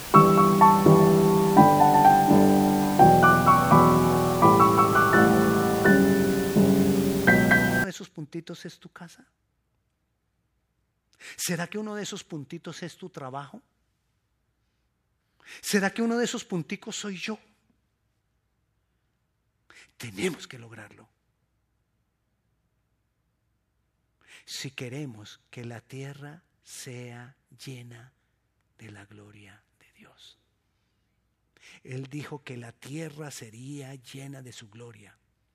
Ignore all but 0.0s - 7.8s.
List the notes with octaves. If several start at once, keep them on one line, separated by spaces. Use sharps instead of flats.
G1 G2 E3 G3 C#6 E6
C#6 E6
A5 C#6
G1 G2 E3 G3
G1 G2 D3 G5 B5
F#5 A5
A5
G5
G1 G2 D3
E2 B2 F#3 G5
D6 F#6
C#6 E6
E2 B2 F#3 B5 D6
A1 A2 G3 B5 D6
C#6 E6
C#6 E6
D6 F#6
A1 A2 G3 F#6 A6
G1 F#2 C#3 G3 F#6 A6
G1 F#2 C#3 G3
C#2 B2 F#3 G6 B6
G6 B6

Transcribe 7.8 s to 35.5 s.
de esos puntitos es tu casa? ¿Será que uno de esos puntitos es tu trabajo? ¿Será que uno de esos punticos soy yo? Tenemos que lograrlo. Si queremos que la tierra sea llena de la gloria de Dios. Él dijo que la tierra sería llena de su gloria.